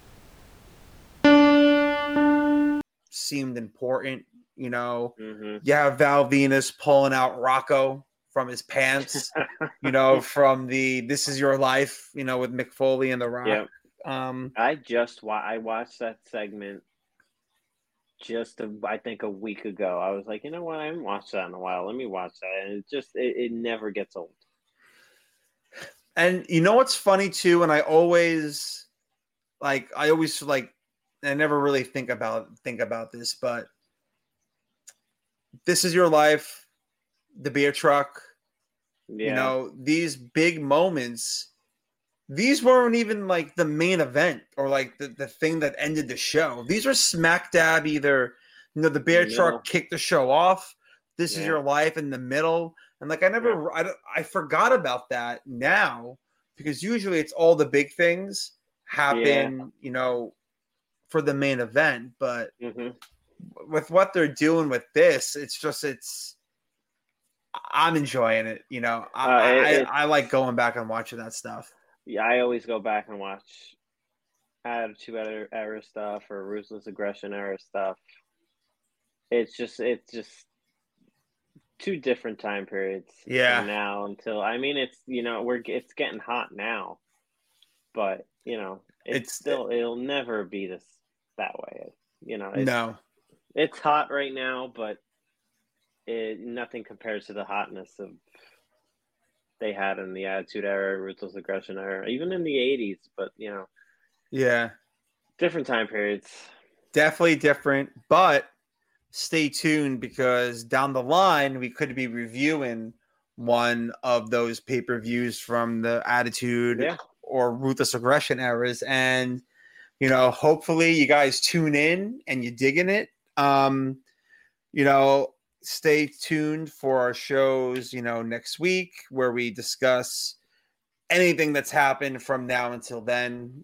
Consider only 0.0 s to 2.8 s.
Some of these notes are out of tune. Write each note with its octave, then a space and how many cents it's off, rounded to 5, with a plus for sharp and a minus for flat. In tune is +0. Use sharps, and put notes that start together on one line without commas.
D4 -20
D4 +0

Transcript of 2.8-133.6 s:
seemed important. You know, hmm you have Val Venis pulling out Rocco from his pants. you know, from the "This Is Your Life." You know, with Mick Foley and The Rock. Yep. Um, I just wa- I watched that segment just a, I think a week ago. I was like, you know what? I haven't watched that in a while. Let me watch that, and it just it, it never gets old. And you know what's funny too, and I always like I always like I never really think about think about this, but this is your life, the beer truck, Yeah, you know, these big moments, these weren't even like the main event or like the, the thing that ended the show. These were smack dab either, you know, the beer Middle. truck kicked the show off. This is your life in the middle. And like I never I, I forgot about that now because usually it's all the big things happen, you know, for the main event, but hmm with what they're doing with this, it's just it's. I'm enjoying it. You know, I, Uh, it- I, I like going back and watching that stuff. yeah. I always go back and watch Attitude Era, era stuff or Ruthless Aggression era stuff. It's just it's just two different time periods. Yeah. now until I mean it's you know we're it's getting hot now, but you know it's, It's- still it'll never be this that way. You know, it's, No, it's hot right now, but it nothing compares to the hotness of they had in the Attitude Era, Ruthless Aggression Era, even in the '80s. But you know, yeah, different time periods. definitely different. But stay tuned because down the line we could be reviewing one of those pay per views from the Attitude Yeah. or Ruthless Aggression eras, and you know, hopefully you guys tune in and you're digging it. Um, you know, stay tuned for our shows, you know, next week where we discuss anything that's happened from now until then.